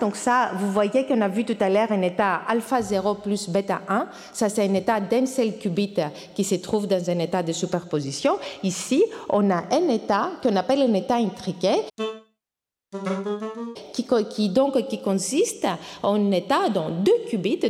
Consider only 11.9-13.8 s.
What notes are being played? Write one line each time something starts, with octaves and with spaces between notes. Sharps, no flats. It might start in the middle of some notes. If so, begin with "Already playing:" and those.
A3
G3
F#3
G3
G#3
A3
A#3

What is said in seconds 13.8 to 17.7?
qui, qui, donc, qui consiste en un état dans deux qubits.